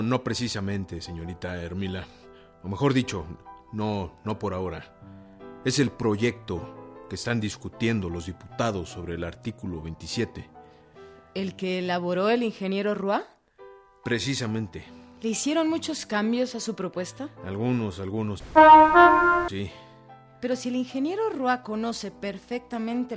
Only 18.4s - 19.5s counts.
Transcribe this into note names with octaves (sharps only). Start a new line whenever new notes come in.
D#4
F4